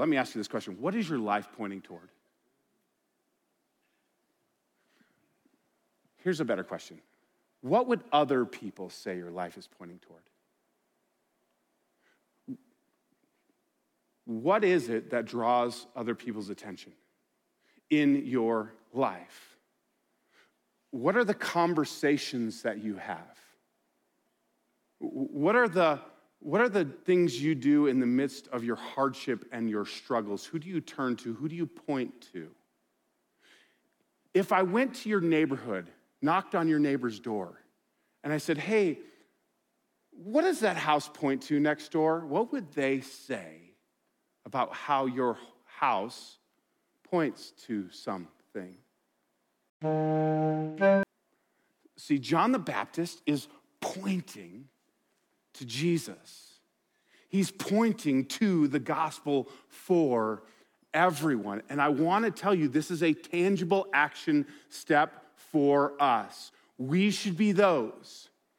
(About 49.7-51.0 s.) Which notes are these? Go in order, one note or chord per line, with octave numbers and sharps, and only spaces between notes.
D#3
G3